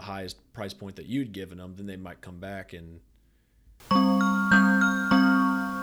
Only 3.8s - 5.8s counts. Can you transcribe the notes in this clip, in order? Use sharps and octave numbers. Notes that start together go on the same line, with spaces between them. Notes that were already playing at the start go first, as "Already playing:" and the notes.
G3 C4 C#6
F6
G3 C4 G6
F6
G3 C4 C#6